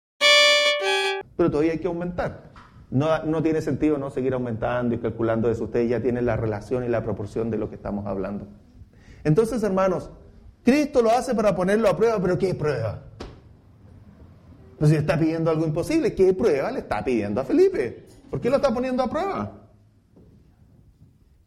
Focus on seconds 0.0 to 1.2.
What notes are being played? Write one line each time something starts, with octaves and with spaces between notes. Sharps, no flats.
D5 C#6
G4 G#5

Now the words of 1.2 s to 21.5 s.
Pero todavía hay que aumentar. No, tiene sentido no seguir aumentando y calculando eso. Ustedes ya tienen la relación y la proporción de lo que estamos hablando. Entonces, hermanos, Cristo lo hace para ponerlo a prueba, pero ¿qué prueba? Pues si está pidiendo algo imposible, ¿qué prueba le está pidiendo a Felipe? ¿Por qué lo está poniendo a prueba?